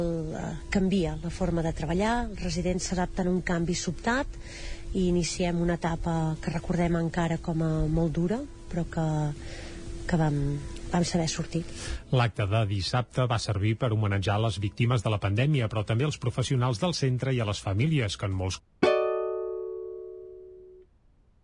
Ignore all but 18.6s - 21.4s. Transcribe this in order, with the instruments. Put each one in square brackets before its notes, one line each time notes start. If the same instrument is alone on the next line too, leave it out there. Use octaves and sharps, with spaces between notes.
[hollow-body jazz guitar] F#4 A4 D5 D#5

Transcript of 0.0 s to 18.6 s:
eh, canvia la forma de treballar, els residents s'adapten a un canvi sobtat i iniciem una etapa que recordem encara com a molt dura però que que vam, vam saber sortir. L'acte de dissabte va servir per homenatjar les víctimes de la pandèmia, però també els professionals del centre i a les famílies, que en molts